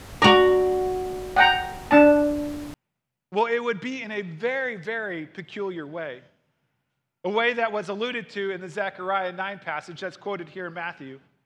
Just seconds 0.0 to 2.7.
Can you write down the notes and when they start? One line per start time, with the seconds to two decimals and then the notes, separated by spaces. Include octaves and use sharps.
0.22 F#4 D5 A#5
1.36 F#5 G5 A#5
1.91 D4 A5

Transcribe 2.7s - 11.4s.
Well, it would be in a very, very peculiar way. A way that was alluded to in the Zechariah 9 passage that's quoted here in Matthew.